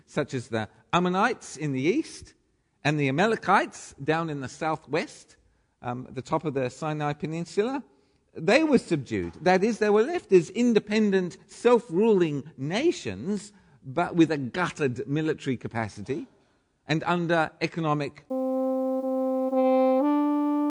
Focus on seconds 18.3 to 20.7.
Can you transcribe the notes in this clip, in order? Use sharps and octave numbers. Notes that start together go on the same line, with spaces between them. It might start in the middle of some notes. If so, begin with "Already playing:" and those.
Already playing: C4
C4
C4
D4